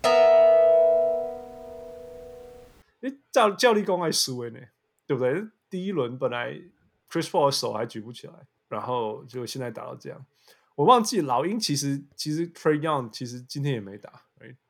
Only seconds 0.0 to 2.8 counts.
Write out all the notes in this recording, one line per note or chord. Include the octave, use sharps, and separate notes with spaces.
B3 A#4 E5